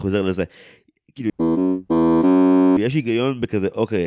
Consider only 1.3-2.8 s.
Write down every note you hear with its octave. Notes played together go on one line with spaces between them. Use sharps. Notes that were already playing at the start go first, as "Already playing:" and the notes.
E2
F#2
E2
F#2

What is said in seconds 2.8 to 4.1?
יש היגיון בכזה, אוקיי,